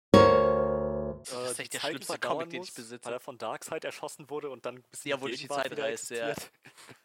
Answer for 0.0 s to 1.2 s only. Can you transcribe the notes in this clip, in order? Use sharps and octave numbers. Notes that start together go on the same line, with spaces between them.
D2 A#4 C5 C#5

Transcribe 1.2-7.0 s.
Das, das ist echt der schlimmste Comic, den ich besitze. Weil er von Darkseid erschossen wurde und dann bisschen Ja, wo durch die Zeit reist, ja.